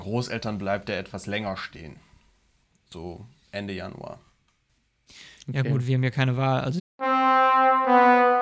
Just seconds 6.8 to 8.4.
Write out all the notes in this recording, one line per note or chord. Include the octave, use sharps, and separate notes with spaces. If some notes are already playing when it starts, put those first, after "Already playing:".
C4
B3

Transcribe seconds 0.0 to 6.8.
Großeltern bleibt der etwas länger stehen. So Ende Januar. Ja Okay. gut, wir haben ja keine Wahl. Also